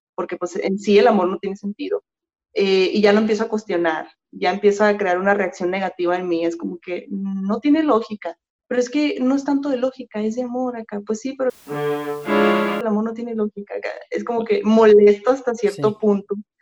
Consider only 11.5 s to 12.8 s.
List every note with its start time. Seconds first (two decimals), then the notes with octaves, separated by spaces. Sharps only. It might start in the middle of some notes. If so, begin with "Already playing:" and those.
11.68 D3
12.26 F3 G#3 D4 E4 C#5 F5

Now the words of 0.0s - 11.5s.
porque pues en sí el amor no tiene sentido, eh, y ya lo empiezo a cuestionar, ya empiezo a crear una reacción negativa en mí, es como que no tiene lógica, pero es que no es tanto de lógica, es de amor acá, pues sí, pero